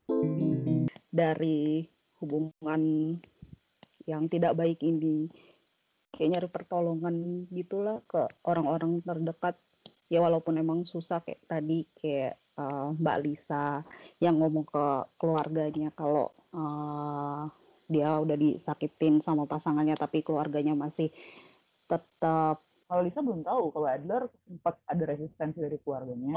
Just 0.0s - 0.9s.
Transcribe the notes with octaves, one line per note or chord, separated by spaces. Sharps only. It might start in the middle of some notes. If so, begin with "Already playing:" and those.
C4 E4 A4 C5
D#3
F#3 C4 D#4
C3
E3 B3 D#4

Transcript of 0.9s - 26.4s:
dari hubungan yang tidak baik ini kayak nyari pertolongan gitulah ke orang-orang terdekat ya walaupun emang susah kayak tadi kayak uh, Mbak Lisa yang ngomong ke keluarganya kalau eh, dia udah disakitin sama pasangannya tapi keluarganya masih tetap Kalau Lisa belum tahu kalau Adler sempat ada resistensi dari keluarganya.